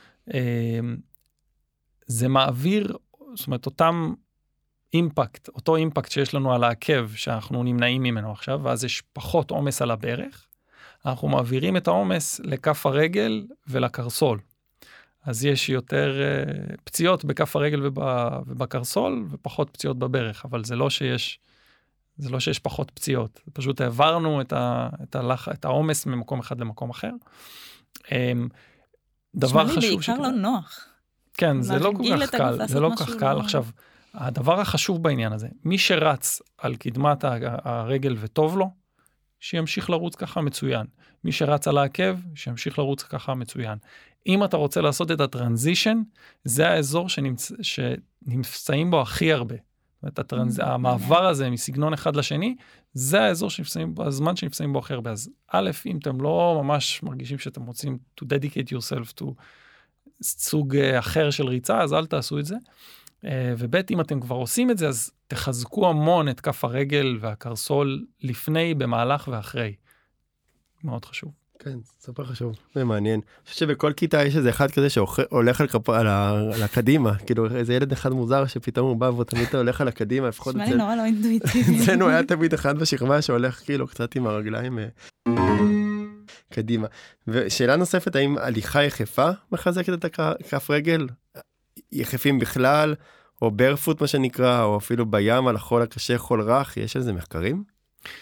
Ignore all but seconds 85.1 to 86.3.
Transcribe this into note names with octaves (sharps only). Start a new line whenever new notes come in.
A#2
F#2
G#2
G#3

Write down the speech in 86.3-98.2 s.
קדימה. ושאלה נוספת האם הליכה יחפה מחזקת את הכף רגל יחפים בכלל או ברפוט מה שנקרא, או אפילו בים על החול הקשה, חול רך, יש על זה מחקרים?